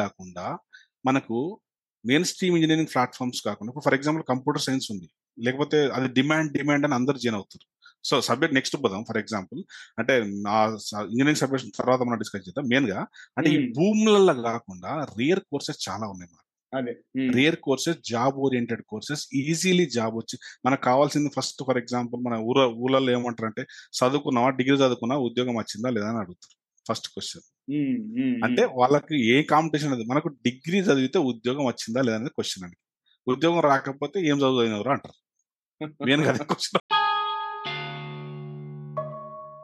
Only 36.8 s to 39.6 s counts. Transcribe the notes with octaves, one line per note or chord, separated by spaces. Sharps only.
G#4 G#5 A5 D#6 G#6
D2 F#4 F5
D#5 C#6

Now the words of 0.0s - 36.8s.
కాకుండా మనకు మెయిన్ స్ట్రీమ్ ఇంజనీరింగ్ ప్లాట్ఫామ్స్ కాకుండా ఫర్ ఎగ్జాంపుల్ కంప్యూటర్ సైన్స్ ఉంది. లేకపోతే అది డిమాండ్ డిమాండ్ అని అందరు జాయిన్ అవుతారు. సో సబ్జెక్ట్ నెక్స్ట్ పోదాం. ఫర్ ఎగ్జాంపుల్ అంటే నా ఇంజనీరింగ్ సబ్జెక్ట్ తర్వాత మనం డిస్కస్ చేద్దాం. మెయిన్గా అంటే ఈ. భూములలో కాకుండా రియర్ కోర్సెస్ చాలా ఉన్నాయి మనకు అదే. Rare courses job oriented courses easily job వచ్చి మనకు కావాల్సింది ఫస్ట్ ఫర్ ఎగ్జాంపుల్ మన ఊర ఊళ్ళలో ఏమంటారు అంటే చదువుకున్నావా డిగ్రీ చదువుకున్నా ఉద్యోగం వచ్చిందా లేదా అని అడుగుతారు. First question. అంటే వాళ్ళకి ఏ కాంపిటీషన్ అనేది మనకు డిగ్రీ చదివితే ఉద్యోగం వచ్చిందా లేదా అనేది క్వశ్చన్ అండి. ఉద్యోగం రాకపోతే ఏం చదువుతున్నారు అంటారు. మెయిన్గా క్వశ్చన్